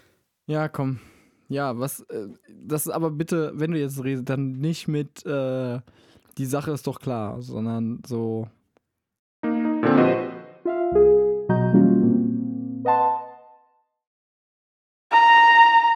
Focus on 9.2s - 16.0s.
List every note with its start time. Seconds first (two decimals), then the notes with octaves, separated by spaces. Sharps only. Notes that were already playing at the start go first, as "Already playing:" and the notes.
9.43 A#3 D#4
9.65 D#4
9.83 A#2 D3 C4
9.97 F3 F#4 G4 B4 C5 D#5
10.65 F4 E5 F5
10.92 C2 G#4
11.49 B2 F#3 F#4 D#5 A#5 G6
11.72 E3 G3 A#3 C#4 F4 F#4
12.02 A#2 A#3 C4
12.85 B4 D#5 F#5 A5 C6
15.11 A#5